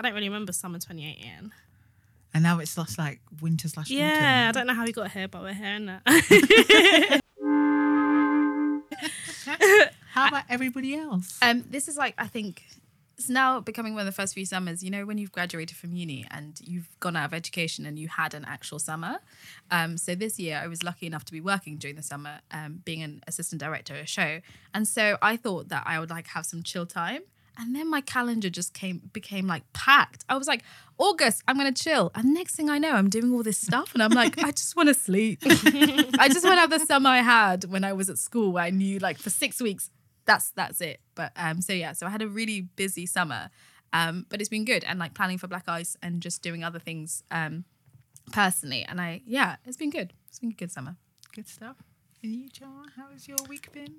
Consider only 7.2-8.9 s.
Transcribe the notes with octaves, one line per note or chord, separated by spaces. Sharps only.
D4 G#4 C5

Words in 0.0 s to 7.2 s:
I don't really remember summer 2018. And now it's lost like winter slash Yeah, I don't know how we got here, but we're here now.